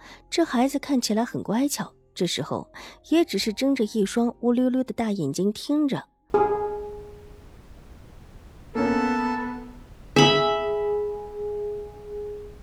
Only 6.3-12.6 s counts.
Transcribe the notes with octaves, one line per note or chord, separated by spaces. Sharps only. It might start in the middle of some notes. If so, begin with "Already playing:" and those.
G#4
A#3 B3 C#4 A4
G#4 E5 B5